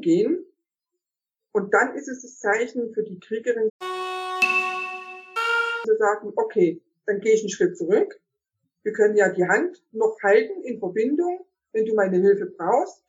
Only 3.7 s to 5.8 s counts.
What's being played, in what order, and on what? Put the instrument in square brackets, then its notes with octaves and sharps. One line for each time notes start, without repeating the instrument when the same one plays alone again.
[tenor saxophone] F#4
[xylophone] E7
[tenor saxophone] A#4